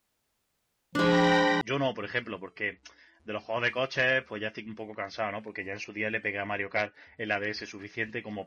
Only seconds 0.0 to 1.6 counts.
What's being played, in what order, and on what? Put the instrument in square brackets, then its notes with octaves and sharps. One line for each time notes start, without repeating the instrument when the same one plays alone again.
[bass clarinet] F3 [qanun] G#3 D4 [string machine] G5 B5 A#6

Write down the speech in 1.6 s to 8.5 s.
Yo no, por ejemplo, porque de los juegos de coches, pues ya estoy un poco cansado, ¿no? Porque ya en su día le pegué a Mario Kart en la DS suficiente como